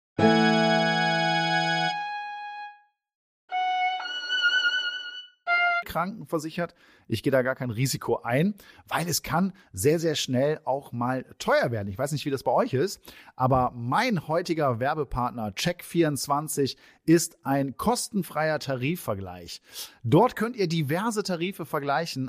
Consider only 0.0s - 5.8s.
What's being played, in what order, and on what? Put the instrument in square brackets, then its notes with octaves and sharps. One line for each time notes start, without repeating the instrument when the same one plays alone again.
[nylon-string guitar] E3 A3 [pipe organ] F#5 G#6 [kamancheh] G#5
[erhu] F#5
F#6
F5